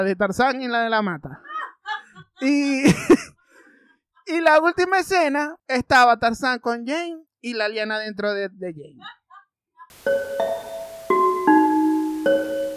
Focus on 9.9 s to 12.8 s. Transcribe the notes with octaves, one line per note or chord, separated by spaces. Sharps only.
C#5
E5
F#4
D#4
C#5